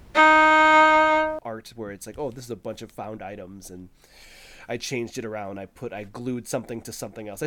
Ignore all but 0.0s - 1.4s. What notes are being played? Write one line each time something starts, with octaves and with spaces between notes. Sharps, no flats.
D#4